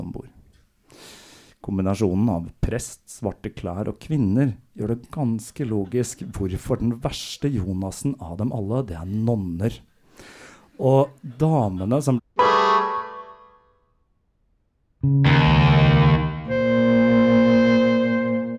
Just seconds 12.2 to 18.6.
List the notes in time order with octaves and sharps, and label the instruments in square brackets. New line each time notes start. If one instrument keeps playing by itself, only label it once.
[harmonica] G3 A3 G#4 [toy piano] B4 [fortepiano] B5 [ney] C#6
[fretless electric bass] C#3
[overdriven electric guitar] D#2
[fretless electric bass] C#2
[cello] A#2 [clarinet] C5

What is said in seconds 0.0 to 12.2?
om bord. Kombinasjonen av prest, svarte klær og kvinner gjør det ganske logisk hvorfor den verste Jonasen av dem alle, det er nonner. Og damene som